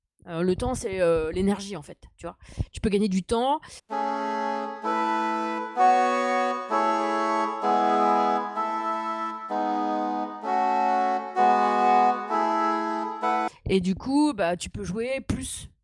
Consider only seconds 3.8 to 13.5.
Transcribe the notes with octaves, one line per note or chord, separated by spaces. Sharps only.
A3 C#4 G#4
A3 E4 B4
B3 F#4 C#5
A3 E4 G#4 C#5
G#3 B3 E4 G#4
A3 E4 A4 E5
G#3 B3 D#4
A3 C#4 F#4
G#3 B3 F#4
A3 E4 G#4
A3 E4 B4 F#5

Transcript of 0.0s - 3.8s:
Euh, le temps, c'est euh, l'énergie, en fait. Tu vois, tu peux gagner du temps